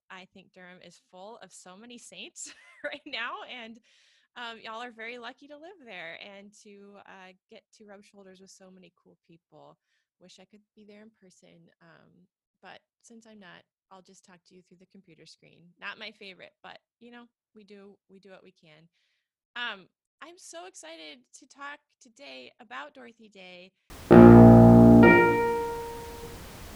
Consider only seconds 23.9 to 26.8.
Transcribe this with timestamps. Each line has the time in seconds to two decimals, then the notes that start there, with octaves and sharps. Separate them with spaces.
24.11 A#1
25.03 A#4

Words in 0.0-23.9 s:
I think Durham is full of so many saints right now, and um, y'all are very lucky to live there and to uh, get to rub shoulders with so many cool people. Wish I could be there in person. Um, but since I'm not, I'll just talk to you through the computer screen. Not my favorite, but you know, we do we do what we can. Um, I'm so excited to talk today about Dorothy Day.